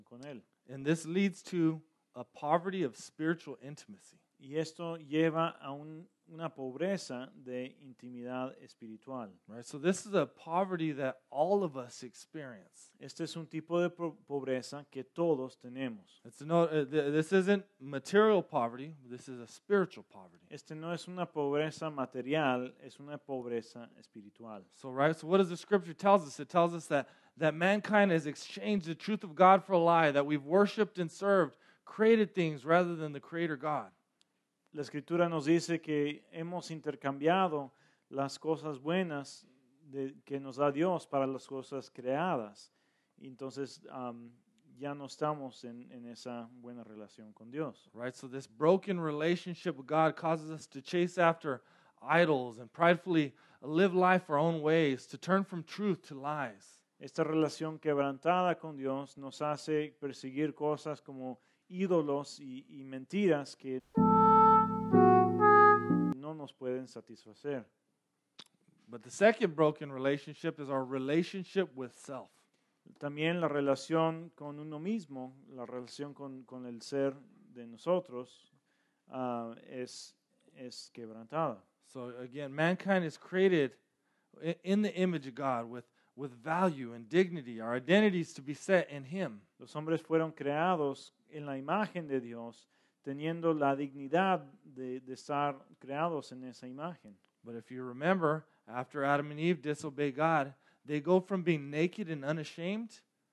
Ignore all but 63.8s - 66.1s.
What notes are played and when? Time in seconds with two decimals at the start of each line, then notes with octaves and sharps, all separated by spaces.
63.97 A1 A2 F3 G#3 B3 A4
64.93 A2 F#3 B3 F4 F#4 G#4
65.41 G#4
65.89 F3 B3 D4